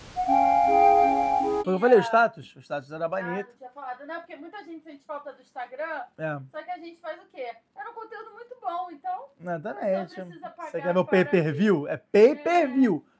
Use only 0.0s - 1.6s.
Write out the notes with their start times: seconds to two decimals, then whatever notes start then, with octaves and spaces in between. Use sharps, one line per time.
0.17 F#5
0.27 C#4 F5 G5
0.66 E4 G#4
1.03 C#4
1.42 E4 G#4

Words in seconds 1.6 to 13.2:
Foi o que eu falei, o status. O status era Ah, bonito. não tinha falado, né? Porque muita gente sente falta do Instagram, É, só que a gente faz o quê? Era um conteúdo muito bom, então exatamente. Você precisa pagar Você quer ver o para pay per view? É pay per view.